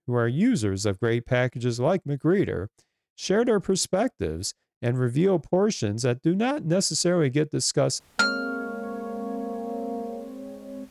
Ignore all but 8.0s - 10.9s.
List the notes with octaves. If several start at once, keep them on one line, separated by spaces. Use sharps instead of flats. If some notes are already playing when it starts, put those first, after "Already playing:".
G#3 A#3 C4 C#5 F6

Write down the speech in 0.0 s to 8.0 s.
who are users of great packages like magrittr, share their perspectives and reveal portions that do not necessarily get discussed